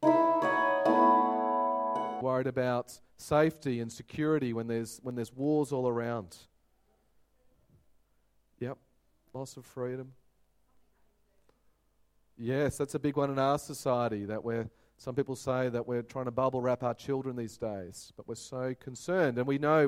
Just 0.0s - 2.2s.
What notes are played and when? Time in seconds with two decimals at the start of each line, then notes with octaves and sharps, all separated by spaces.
0.03 D#4 E4 D#5 E5
0.42 C#5 D#5 F#5
0.85 A3 B3 E4
1.95 F#5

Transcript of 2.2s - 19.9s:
worried about safety and security when there's, when there's wars all around. Loss of freedom. Yes, that's a big one in our society that we're some people say that we're trying to bubble wrap our children these days, but we're so concerned. And we know